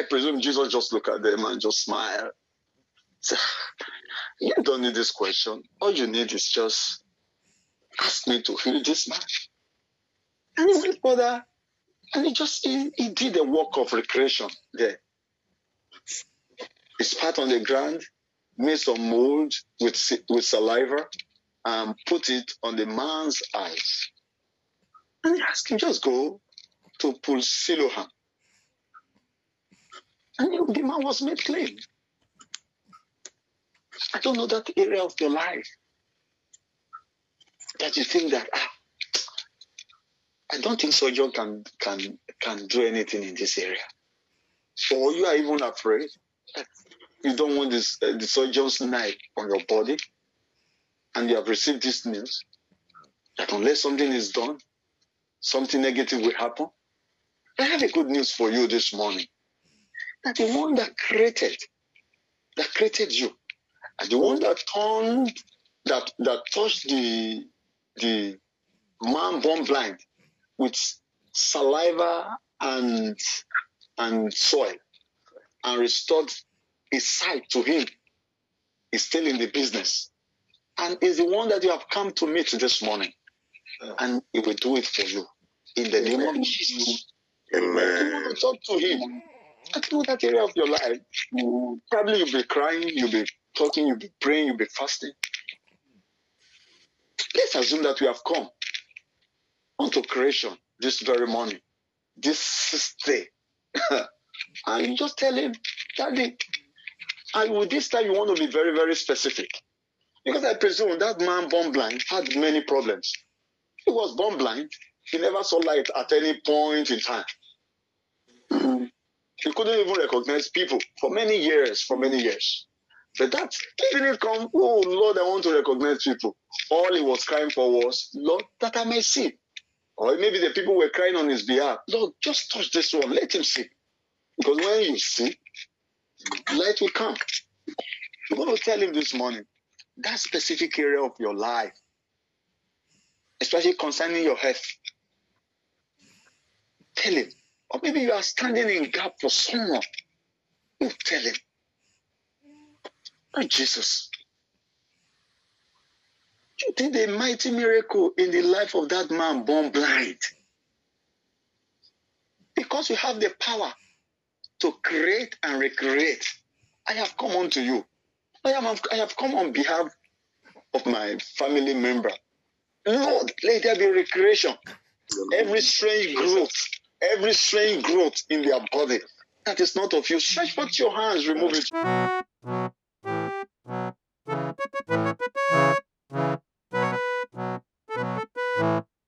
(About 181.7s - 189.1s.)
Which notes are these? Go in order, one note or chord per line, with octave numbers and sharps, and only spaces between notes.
E4
B2 F#3 F#4
B2 F#3
A2 E3 G4
B2 F#3
C#3 E3 A4
C#5
C#5
A2 E3 B4
C#5
B4
C#5
C#3 E3
C#3 E3
B2 F#3 B4
C#5
B4
B2 F#3
A4
B2 F#3 B4
A4
B4
A2 E3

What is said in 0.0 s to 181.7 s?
presume Jesus just looked at them and just smiled. You don't need this question. All you need is just ask me to heal this man. And he went further and he just he, he did a work of recreation there. He spat on the ground, made some mold with, with saliva, and put it on the man's eyes. And he asked him, just go to pull Siloam. And the man was made clean. I don't know that area of your life that you think that ah, I don't think surgeon can can can do anything in this area, or you are even afraid you don't want this uh, the surgeon's knife on your body, and you have received this news that unless something is done, something negative will happen. I have a good news for you this morning. That the one that created, that created you, and the one that turned, that that touched the the man born blind with saliva and and soil and restored his sight to him. He's still in the business. And is the one that you have come to meet this morning. And he will do it for you. In the name of Jesus. Amen. You want to talk to him. I know that area of your life. Probably you'll be crying, you'll be talking, you'll be praying, you'll be fasting. Let's assume that we have come onto creation this very morning, this day. and just tell him, Daddy, and with this time you want to be very, very specific. Because I presume that man born blind had many problems. He was born blind. He never saw light at any point in time. Hmm. He couldn't even recognize people for many years, for many years. But that didn't come, oh Lord, I want to recognize people. All he was crying for was, Lord, that I may see. Or maybe the people were crying on his behalf. Lord, just touch this one, let him see. Because when you see, light will come. You're going to tell him this morning that specific area of your life, especially concerning your health. Tell him. Or maybe you are standing in gap for someone. You tell him. Oh, Jesus. You did a mighty miracle in the life of that man born blind. Because you have the power to create and recreate. I have come unto you. I have, I have come on behalf of my family member. Lord, let there be recreation. Every strange growth, every strange growth in their body that is not of you, stretch forth your hands, remove it